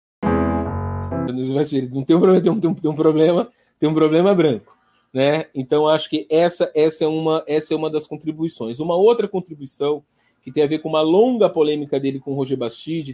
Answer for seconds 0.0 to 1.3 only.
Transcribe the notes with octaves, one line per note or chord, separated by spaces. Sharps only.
E2 C3 E3 G#3
F#1
C3 E3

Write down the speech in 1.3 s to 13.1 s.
ele vai sugerir, não tem um problema, tem um, tem um problema, tem um problema branco. Né? Então acho que essa, essa, é uma, essa é uma das contribuições. Uma outra contribuição que tem a ver com uma longa polêmica dele com o Roger Bastide,